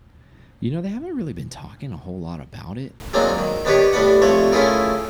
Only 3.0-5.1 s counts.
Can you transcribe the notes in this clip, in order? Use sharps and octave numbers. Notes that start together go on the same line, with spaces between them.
F#3 G#3 A#3 C4 D4 D#4
D#3
D#3 B3 D4 G4 B4 C#5
A2 G3 B3 D4 F#5
C2 F3 A3 C#5 F#5
A3 C#4 E4 F4 G#4 A#4